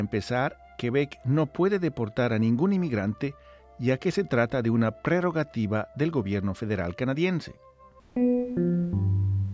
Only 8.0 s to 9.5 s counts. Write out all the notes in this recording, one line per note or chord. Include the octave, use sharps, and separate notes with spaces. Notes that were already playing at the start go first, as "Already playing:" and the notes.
B3
F3
G2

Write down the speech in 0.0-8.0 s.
empezar, Quebec no puede deportar a ningún inmigrante ya que se trata de una prerrogativa del gobierno federal canadiense.